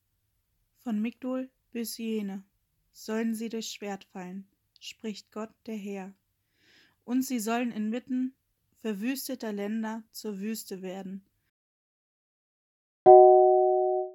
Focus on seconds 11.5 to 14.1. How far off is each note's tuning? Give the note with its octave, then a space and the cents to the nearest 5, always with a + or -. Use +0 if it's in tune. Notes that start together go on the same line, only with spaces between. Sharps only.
F#4 +0 D#5 +0 F#5 +20